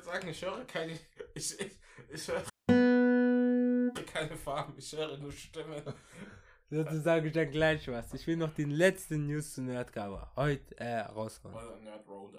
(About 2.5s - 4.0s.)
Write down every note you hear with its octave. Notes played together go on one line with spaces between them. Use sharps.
B3